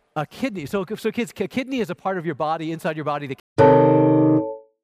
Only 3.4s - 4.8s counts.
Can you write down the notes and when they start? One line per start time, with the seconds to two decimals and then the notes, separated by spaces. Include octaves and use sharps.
3.58 C3 D#3 A4 C#5 A5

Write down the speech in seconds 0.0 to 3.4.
a kidney. So, so kids, a kidney is a part of your body, inside your body, that